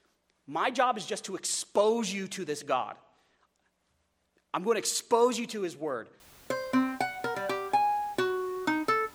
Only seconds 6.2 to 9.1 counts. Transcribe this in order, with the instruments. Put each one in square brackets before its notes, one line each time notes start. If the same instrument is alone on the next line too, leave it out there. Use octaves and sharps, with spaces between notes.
[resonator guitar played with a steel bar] C5
C4
F#5
A#4
G3
G4
G#5
F#4
D#4
A4